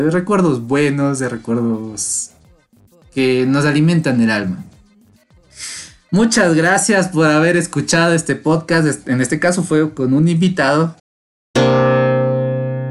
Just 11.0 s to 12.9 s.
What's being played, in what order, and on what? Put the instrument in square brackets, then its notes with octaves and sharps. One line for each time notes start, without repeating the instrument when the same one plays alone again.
[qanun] C3 A#3 D4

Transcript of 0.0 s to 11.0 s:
De recuerdos buenos, de recuerdos que nos alimentan el alma. Muchas gracias por haber escuchado este podcast. En este caso fue con un invitado.